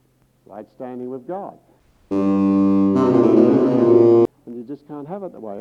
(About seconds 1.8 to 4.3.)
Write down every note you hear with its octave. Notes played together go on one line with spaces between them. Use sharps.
G2
C3
B2
A#2
A2
B2
C#3
C3
B2
A#2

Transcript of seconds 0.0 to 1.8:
right standing with God.